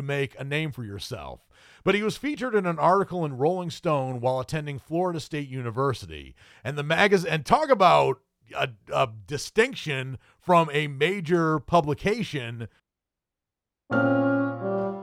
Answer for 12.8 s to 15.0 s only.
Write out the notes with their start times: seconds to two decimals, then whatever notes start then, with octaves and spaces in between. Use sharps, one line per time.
13.91 A#2 C4 C#4 F6
14.61 G3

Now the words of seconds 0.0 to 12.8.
make a name for yourself. But he was featured in an article in Rolling Stone while attending Florida State University. And the magazine, and talk about a, a, distinction from a major publication